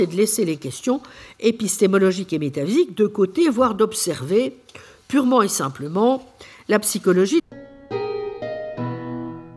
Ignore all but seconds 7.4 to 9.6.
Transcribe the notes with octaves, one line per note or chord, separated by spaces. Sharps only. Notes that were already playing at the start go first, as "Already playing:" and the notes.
C#4
G4 G#4 A#4
D#5 F5
B2 E3 B3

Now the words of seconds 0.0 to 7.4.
et de laisser les questions épistémologiques et métaphysiques de côté, voire d'observer purement et simplement la psychologie